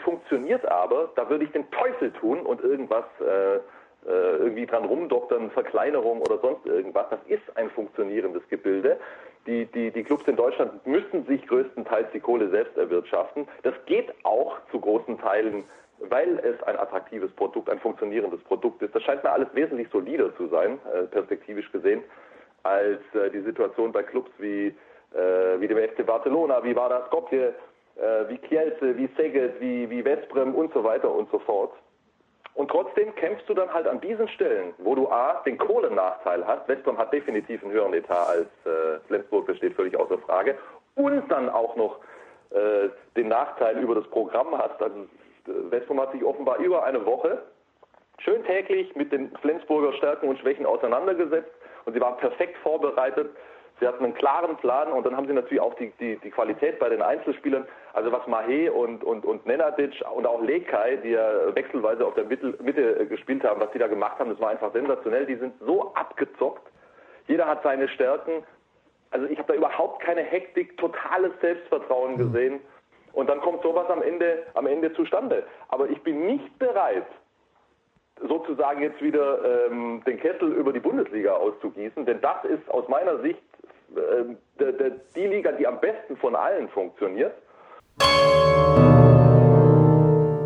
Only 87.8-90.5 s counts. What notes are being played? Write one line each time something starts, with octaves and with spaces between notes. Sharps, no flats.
D#2 D3 C#5 C6 C#6
B2 D#3 A4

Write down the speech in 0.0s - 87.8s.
funktioniert aber, da würde ich den Teufel tun und irgendwas äh, äh, irgendwie dran rumdoktern, Verkleinerung oder sonst irgendwas. Das ist ein funktionierendes Gebilde. Die, die, die Clubs in Deutschland müssen sich größtenteils die Kohle selbst erwirtschaften. Das geht auch zu großen Teilen, weil es ein attraktives Produkt, ein funktionierendes Produkt ist. Das scheint mir alles wesentlich solider zu sein, äh, perspektivisch gesehen, als äh, die Situation bei Clubs wie, äh, wie dem FC Barcelona, wie Vardar Skopje, wie Kielce, wie Szeged, wie, wie Westbrem und so weiter und so fort. Und trotzdem kämpfst du dann halt an diesen Stellen, wo du A, den Kohlennachteil hast. Westbrem hat definitiv einen höheren Etat als äh, Flensburg, das steht völlig außer Frage. Und dann auch noch äh, den Nachteil über das Programm hast. Also Westbrem hat sich offenbar über eine Woche schön täglich mit den Flensburger Stärken und Schwächen auseinandergesetzt und sie waren perfekt vorbereitet Sie hatten einen klaren Plan und dann haben sie natürlich auch die, die, die Qualität bei den Einzelspielern. Also was Mahe und, und, und Nenadic und auch Lekai, die ja wechselweise auf der Mitte, Mitte gespielt haben, was die da gemacht haben, das war einfach sensationell. Die sind so abgezockt. Jeder hat seine Stärken. Also ich habe da überhaupt keine Hektik, totales Selbstvertrauen gesehen. Und dann kommt sowas am Ende, am Ende zustande. Aber ich bin nicht bereit, sozusagen jetzt wieder ähm, den Kessel über die Bundesliga auszugießen, denn das ist aus meiner Sicht äh, die Liga, die am besten von allen funktioniert.